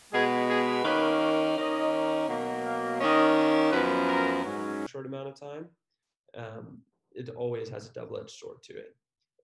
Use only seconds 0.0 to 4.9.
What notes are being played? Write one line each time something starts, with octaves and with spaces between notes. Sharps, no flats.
B2 G#3 B3 G#4
G#4
D#3 A#3 C#4 B4
D#3 A#3 C#4 D#5
B2 F#3 A#3
F5
D#3 A#3 C#4 D#5
F#2 F3 B3 B4
A#4
G#2 F#3 C#4